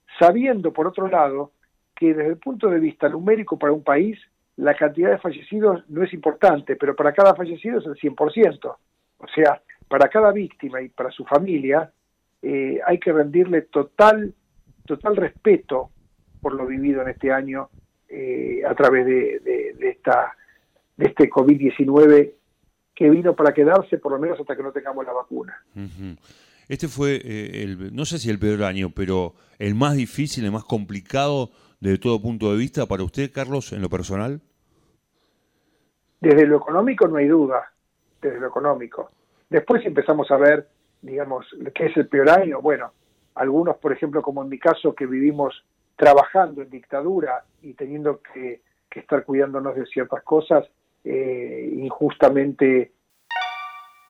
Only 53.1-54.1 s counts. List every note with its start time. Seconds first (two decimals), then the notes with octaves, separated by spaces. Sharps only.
53.31 A#5
53.36 F#5
53.41 D6